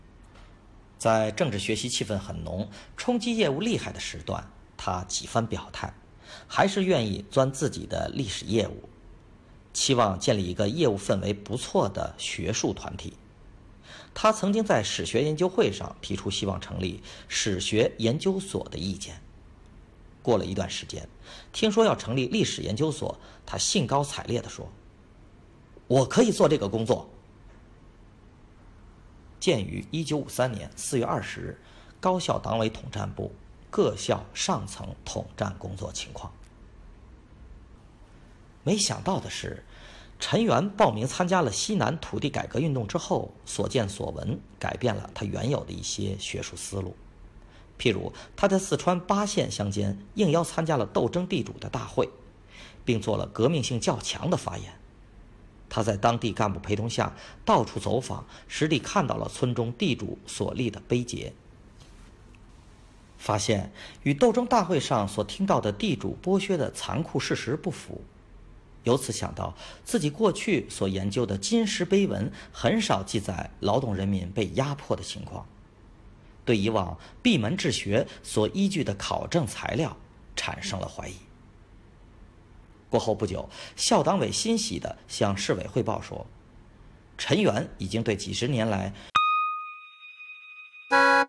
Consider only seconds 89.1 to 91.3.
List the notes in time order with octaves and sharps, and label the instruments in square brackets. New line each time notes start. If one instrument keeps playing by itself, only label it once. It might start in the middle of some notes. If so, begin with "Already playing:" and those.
[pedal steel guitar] D#6
[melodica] C#4 B4 G#5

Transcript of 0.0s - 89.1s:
在政治学习气氛很浓、冲击业务厉害的时段，他几番表态，还是愿意钻自己的历史业务，期望建立一个业务氛围不错的学术团体。他曾经在史学研究会上提出希望成立史学研究所的意见。过了一段时间，听说要成立历史研究所，他兴高采烈地说：“我可以做这个工作。” 鉴于1953年4月20日 高校党委统战部各校上层统战工作情况，没想到的是。陈元报名参加了西南土地改革运动之后，所见所闻改变了他原有的一些学术思路。譬如，他在四川八县乡间应邀参加了斗争地主的大会，并做了革命性较强的发言。他在当地干部陪同下到处走访，实地看到了村中地主所立的碑碣，发现与斗争大会上所听到的地主剥削的残酷事实不符。由此想到，自己过去所研究的金石碑文很少记载劳动人民被压迫的情况，对以往闭门治学所依据的考证材料产生了怀疑。过后不久，校党委欣喜地向市委汇报说，陈元已经对几十年来